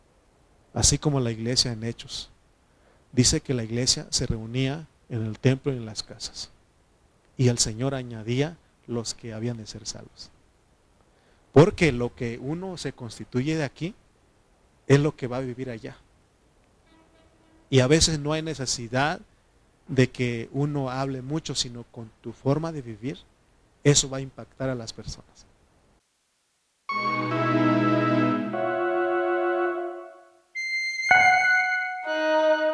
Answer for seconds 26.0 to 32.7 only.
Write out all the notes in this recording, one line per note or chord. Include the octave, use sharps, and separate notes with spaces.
B2 G#3 D#4 C#6
E4
F4 C#5 E5 F#5
C7
F#5
D#4 F#6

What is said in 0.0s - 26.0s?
Así como la iglesia en Hechos dice que la iglesia se reunía en el templo y en las casas. Y el Señor añadía los que habían de ser salvos. Porque lo que uno se constituye de aquí es lo que va a vivir allá. Y a veces no hay necesidad de que uno hable mucho, sino con tu forma de vivir, eso va a impactar a las personas.